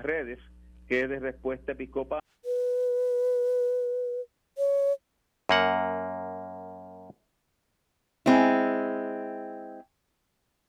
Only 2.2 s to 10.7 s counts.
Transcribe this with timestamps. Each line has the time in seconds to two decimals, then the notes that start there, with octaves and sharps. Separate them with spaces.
2.45 B4
4.58 C#5
5.49 F#2 A#3 F#5
8.26 G#3 C4 E4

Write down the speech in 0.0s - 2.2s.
Redes, que es de respuesta episcopal